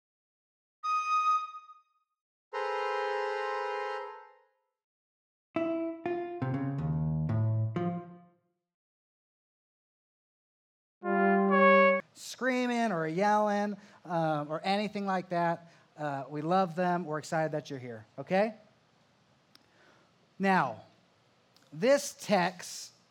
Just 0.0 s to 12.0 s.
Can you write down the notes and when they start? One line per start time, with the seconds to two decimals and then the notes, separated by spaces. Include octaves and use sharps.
0.84 D#6
2.54 G#4 A4 B4 C5 A#5 C6
5.56 E4
6.06 F4
6.42 C3
6.54 C#3
6.78 D#2
7.29 A2
7.76 F3
11.04 G3 F4
11.52 C#5